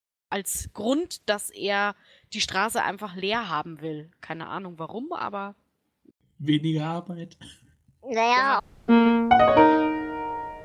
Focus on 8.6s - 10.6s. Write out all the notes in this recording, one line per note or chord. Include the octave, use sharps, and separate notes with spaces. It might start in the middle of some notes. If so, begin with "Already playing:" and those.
A#3
F#5
D#5
C#5
D#4 A#4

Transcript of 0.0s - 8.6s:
als Grund, dass er die Straße einfach leer haben will. Keine Ahnung warum, aber. Weniger Arbeit. Naja, ja.